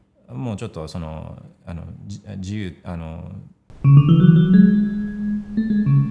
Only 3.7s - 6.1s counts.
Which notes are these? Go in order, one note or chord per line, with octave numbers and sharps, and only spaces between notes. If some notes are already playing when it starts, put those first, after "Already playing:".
C#3
D3
E3
F#3
F#3
G#3
A3
G#3
C#3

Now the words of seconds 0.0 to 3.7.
もうちょっとそのあの自由あの